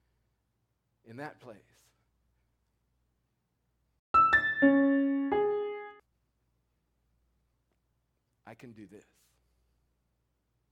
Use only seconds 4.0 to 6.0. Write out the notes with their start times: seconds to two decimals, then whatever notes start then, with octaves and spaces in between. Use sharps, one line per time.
4.14 E6
4.33 A6
4.62 C#4
5.32 G#4